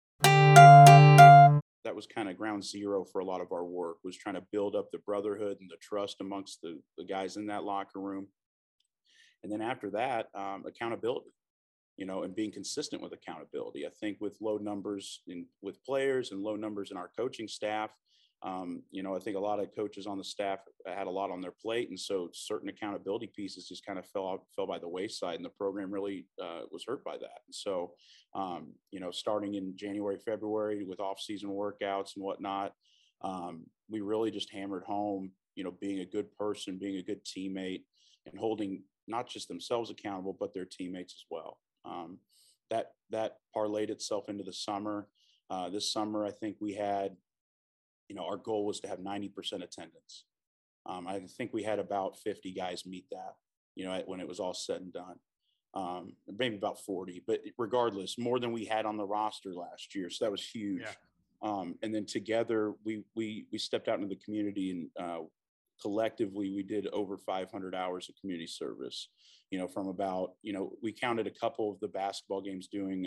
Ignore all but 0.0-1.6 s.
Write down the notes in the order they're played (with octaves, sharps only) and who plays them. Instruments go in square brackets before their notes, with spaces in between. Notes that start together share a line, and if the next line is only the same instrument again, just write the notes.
[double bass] D3 [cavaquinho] G4
[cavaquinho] F5
G4
F5